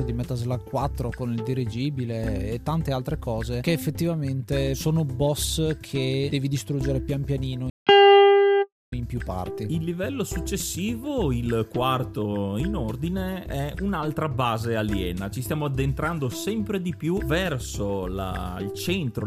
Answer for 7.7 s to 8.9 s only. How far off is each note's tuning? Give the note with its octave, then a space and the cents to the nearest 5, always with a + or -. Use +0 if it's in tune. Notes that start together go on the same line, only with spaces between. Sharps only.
G4 +35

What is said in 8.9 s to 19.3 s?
in più parti. Il livello successivo, il quarto in ordine, è un'altra base aliena. Ci stiamo addentrando sempre di più verso la, il centro,